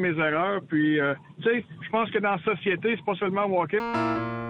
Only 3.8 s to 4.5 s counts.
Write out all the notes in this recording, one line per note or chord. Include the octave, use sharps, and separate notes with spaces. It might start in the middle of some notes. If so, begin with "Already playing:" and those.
Already playing: A#3
A#2 E4
A#2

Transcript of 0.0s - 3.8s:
mes erreurs. Puis, tu sais, je pense que dans la société, c'est pas seulement hockey,